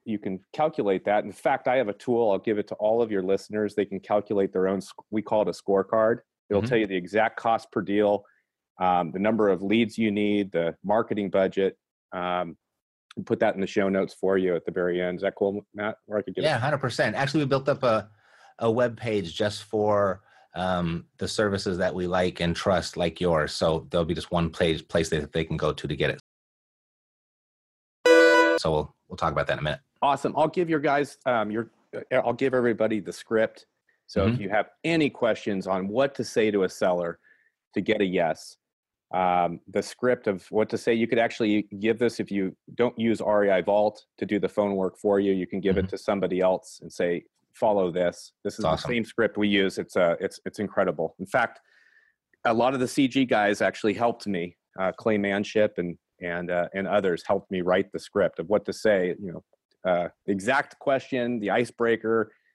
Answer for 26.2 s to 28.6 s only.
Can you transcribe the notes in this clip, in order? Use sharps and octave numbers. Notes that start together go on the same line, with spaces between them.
E4 B4 D5